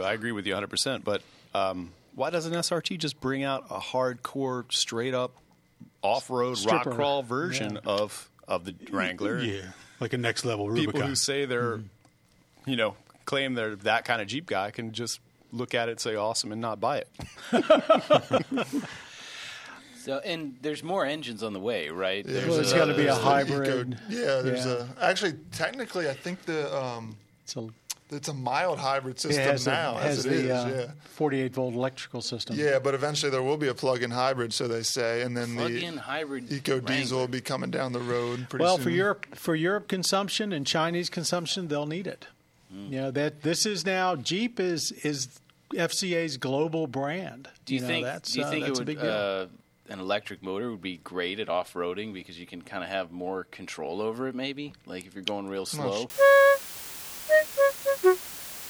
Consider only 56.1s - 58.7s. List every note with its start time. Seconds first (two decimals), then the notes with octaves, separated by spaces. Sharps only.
56.19 C#5
57.30 D#5
57.58 C#5
57.86 C#5
58.04 F#4